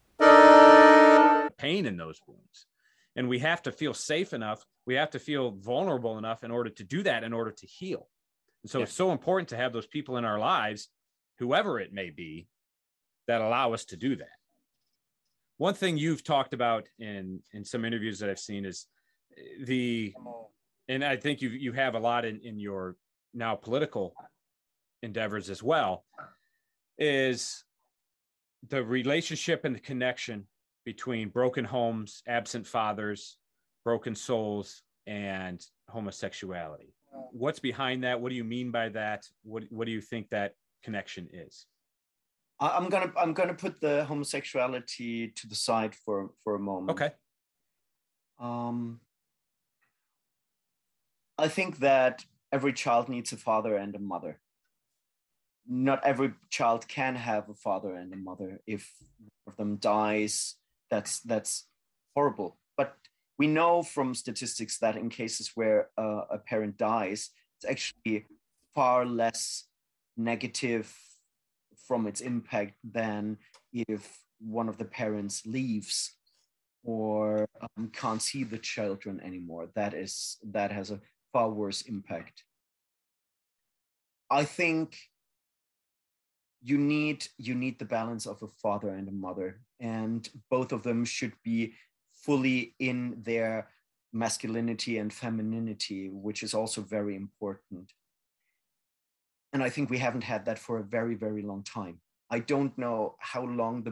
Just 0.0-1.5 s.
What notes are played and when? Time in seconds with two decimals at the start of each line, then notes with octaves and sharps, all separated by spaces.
0.20 D4 D#4 A4 A#4 D5 D#5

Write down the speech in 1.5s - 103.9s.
pain in those wounds. And we have to feel safe enough. We have to feel vulnerable enough in order to do that, in order to heal. And so yeah. it's so important to have those people in our lives, whoever it may be, that allow us to do that one thing you've talked about in in some interviews that I've seen is the and I think you you have a lot in in your now political endeavors as well is the relationship and the connection between broken homes, absent fathers, broken souls, and homosexuality. What's behind that? What do you mean by that? What what do you think that connection is? I'm gonna I'm gonna put the homosexuality to the side for for a moment. Okay. Um, I think that every child needs a father and a mother. Not every child can have a father and a mother. If one of them dies, that's that's horrible. But we know from statistics that in cases where uh, a parent dies, it's actually far less negative from its impact than if one of the parents leaves or um, can't see the children anymore. That is that has a far worse impact. I think you need you need the balance of a father and a mother, and both of them should be fully in their masculinity and femininity, which is also very important. And I think we haven't had that for a very, very long time. I don't know how long the